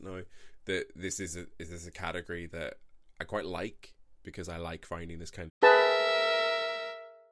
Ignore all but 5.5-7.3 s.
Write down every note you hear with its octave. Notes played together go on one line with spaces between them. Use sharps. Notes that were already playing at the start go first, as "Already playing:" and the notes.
G#4 A#4 B4 E5 A5